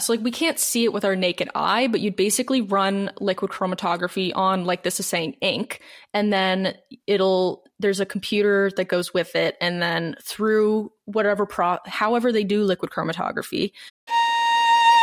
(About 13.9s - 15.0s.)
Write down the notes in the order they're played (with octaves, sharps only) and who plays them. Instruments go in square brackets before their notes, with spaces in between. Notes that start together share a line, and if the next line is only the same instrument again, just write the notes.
[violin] A#5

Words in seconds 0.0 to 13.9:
So like we can't see it with our naked eye, but you'd basically run liquid chromatography on like this is saying ink, and then it'll there's a computer that goes with it, and then through whatever pro however they do liquid chromatography,